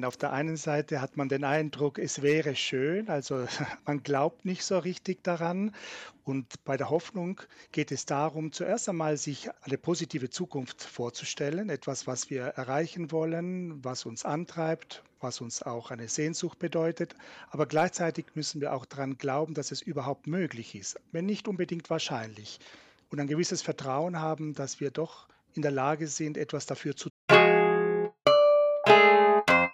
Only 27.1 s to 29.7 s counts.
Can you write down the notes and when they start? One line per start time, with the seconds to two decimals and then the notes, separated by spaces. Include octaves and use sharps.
27.29 F3 G#3 F#4 G#4
28.27 D5
28.86 G#3 A3 G#4
29.48 F2 C5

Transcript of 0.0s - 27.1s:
Auf der einen Seite hat man den Eindruck, es wäre schön, also man glaubt nicht so richtig daran. Und bei der Hoffnung geht es darum, zuerst einmal sich eine positive Zukunft vorzustellen, etwas, was wir erreichen wollen, was uns antreibt, was uns auch eine Sehnsucht bedeutet. Aber gleichzeitig müssen wir auch daran glauben, dass es überhaupt möglich ist, wenn nicht unbedingt wahrscheinlich. Und ein gewisses Vertrauen haben, dass wir doch in der Lage sind, etwas dafür zu